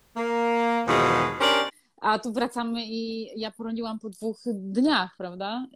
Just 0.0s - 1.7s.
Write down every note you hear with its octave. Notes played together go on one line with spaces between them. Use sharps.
A#3
E2 G#2 B2 D#3 F3 G#3
C#4 D4 G4 A#4 C5 D5